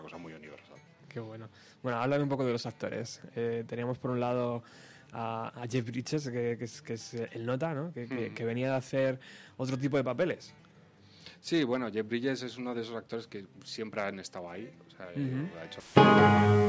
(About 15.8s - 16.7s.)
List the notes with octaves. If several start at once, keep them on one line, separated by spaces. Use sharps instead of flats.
D#3 G#3 G#4
G#2
G#2